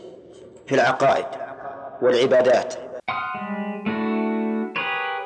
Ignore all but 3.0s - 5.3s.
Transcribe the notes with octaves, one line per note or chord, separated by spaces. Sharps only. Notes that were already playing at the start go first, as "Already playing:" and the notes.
F#5 C6 D#6 F6
G3 G#3
A3 D4 E4 F#4
G4 G#4 A#4 B4 C#5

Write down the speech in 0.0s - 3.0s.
في العقائد والعبادات